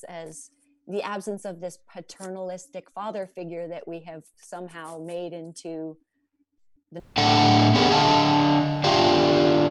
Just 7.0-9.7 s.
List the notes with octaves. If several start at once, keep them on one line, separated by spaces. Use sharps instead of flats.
A2 D4 A4 F#5 A5
B3 C#4 G4 G#4 A#4 F#5
D3 D#5 F5 A5
D4 F4 G4 F5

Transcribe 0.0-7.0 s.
as the absence of this paternalistic father figure that we have somehow made into the